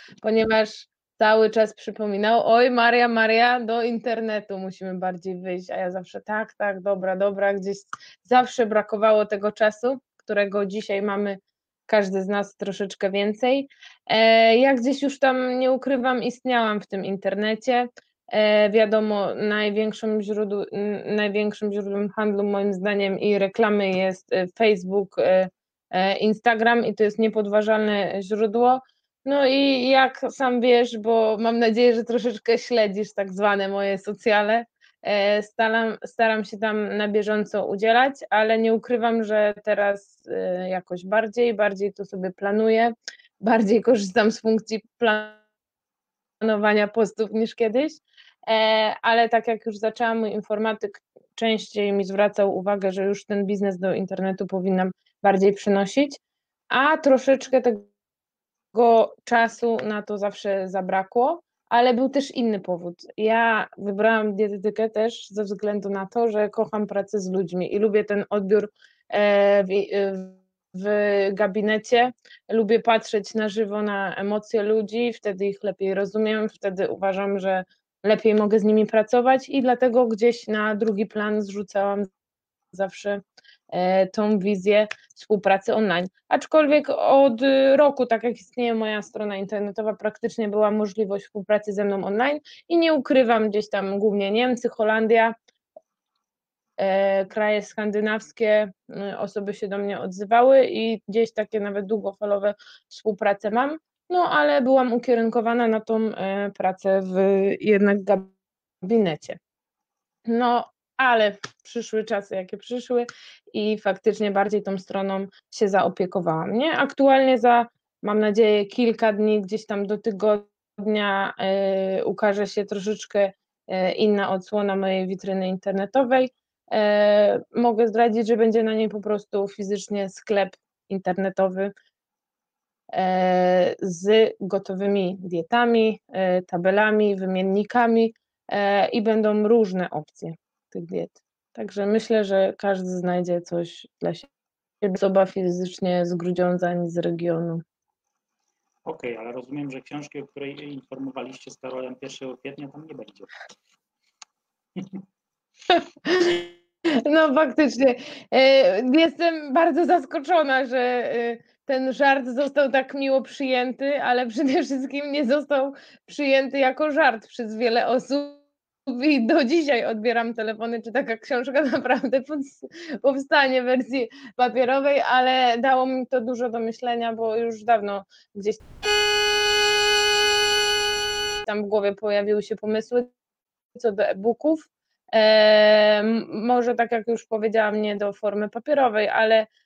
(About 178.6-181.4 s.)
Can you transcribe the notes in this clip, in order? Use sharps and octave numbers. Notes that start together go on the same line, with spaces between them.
G#4 F#6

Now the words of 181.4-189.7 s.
tam w głowie pojawiły się pomysły co do e-booków. Może tak jak już powiedziałam, nie do formy papierowej, ale